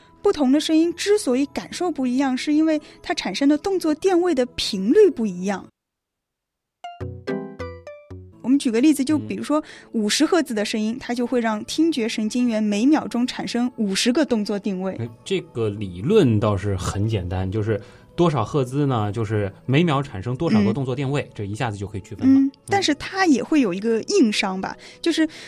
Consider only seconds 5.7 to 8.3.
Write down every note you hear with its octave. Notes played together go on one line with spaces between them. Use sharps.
F5
F#2 B2
E3 G3 G#3 C4 G4 B4
F2 B4 D6
D5
F#2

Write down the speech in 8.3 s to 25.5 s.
我们举个例子，就比如说五十赫兹的声音，它就会让听觉神经元每秒钟产生五十个动作定位。这个理论倒是很简单，就是多少赫兹呢？就是每秒产生多少个动作电位，这一下子就可以区分了。嗯，但是它也会有一个硬伤吧，就是